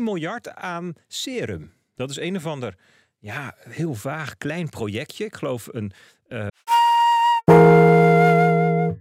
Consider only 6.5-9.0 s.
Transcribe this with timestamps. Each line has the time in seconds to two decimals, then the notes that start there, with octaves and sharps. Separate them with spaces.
6.69 A#5
7.48 E3 G#4 A#4 F5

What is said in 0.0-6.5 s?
miljard aan serum. Dat is een of ander, ja, heel vaag klein projectje. Ik geloof een, eh,